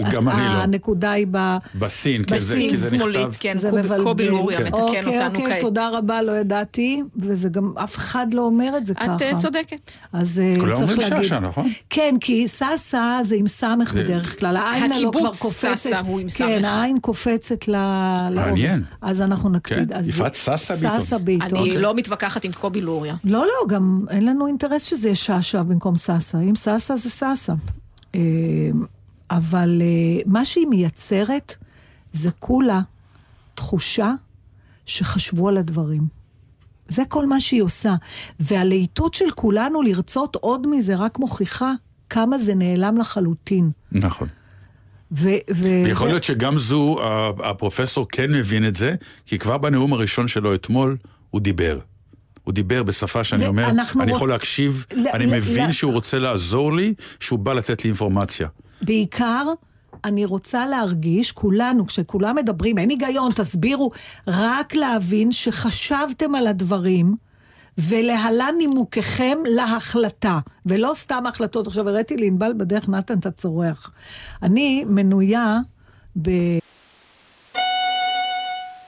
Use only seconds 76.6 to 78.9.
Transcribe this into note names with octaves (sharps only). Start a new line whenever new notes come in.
F#5